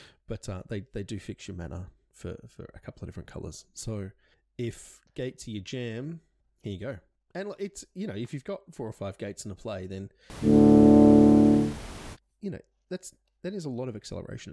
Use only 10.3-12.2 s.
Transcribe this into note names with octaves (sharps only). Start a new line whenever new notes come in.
D2 A2 D3